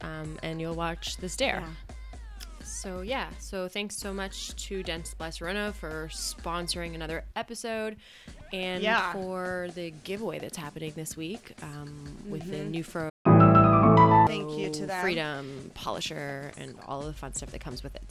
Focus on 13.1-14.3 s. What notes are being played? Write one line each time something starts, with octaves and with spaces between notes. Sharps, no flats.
A2 E3 G3 D#6
E6
E6
D#6
D6
A2 E3 A3 C#6
B5
A5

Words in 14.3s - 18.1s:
Thank you to them. Freedom Polisher and all of the fun stuff that comes with it.